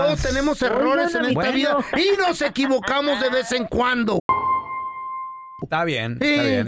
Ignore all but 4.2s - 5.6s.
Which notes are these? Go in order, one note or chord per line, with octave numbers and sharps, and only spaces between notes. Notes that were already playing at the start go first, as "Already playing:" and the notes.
C6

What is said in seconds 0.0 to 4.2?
Todos tenemos errores Oigan, en esta bueno. vida y nos equivocamos de vez en cuando.